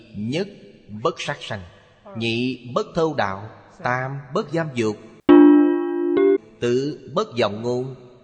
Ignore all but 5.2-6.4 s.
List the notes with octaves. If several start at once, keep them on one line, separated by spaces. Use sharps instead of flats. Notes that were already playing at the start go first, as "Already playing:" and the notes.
D4 F4
G4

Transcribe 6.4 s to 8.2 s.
Tự bất vọng ngôn,